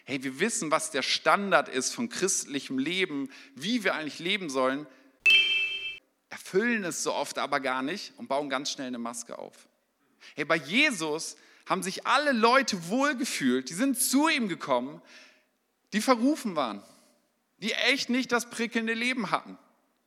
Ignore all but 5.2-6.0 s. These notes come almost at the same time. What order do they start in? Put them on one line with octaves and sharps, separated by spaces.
E7 G7 D7